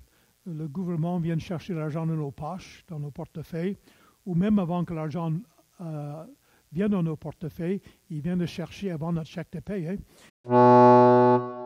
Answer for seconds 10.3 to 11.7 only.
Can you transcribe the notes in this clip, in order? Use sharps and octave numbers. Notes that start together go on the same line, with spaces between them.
B2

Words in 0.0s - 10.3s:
le gouvernement vient chercher l'argent dans nos poches, dans nos portefeuilles, ou même avant que l'argent vienne dans nos portefeuilles, il vient de chercher avant notre chèque de paie,